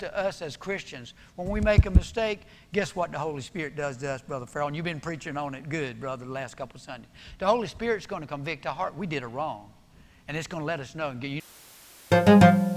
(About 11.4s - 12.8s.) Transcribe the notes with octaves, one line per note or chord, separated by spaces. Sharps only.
F3
G#3
F3